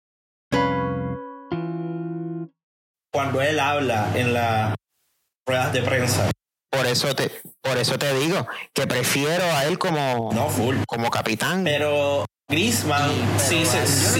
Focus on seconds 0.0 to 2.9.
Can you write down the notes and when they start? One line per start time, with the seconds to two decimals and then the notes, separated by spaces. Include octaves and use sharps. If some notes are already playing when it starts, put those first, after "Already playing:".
0.52 C2 F2 C#4 B4 F5
1.52 E3 F4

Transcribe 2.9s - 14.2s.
Cuando él habla en las ruedas de prensa, Por eso te, por eso te digo que prefiero a él como, no full. como capitán. Pero Griezmann, sí, sí, yo no sí.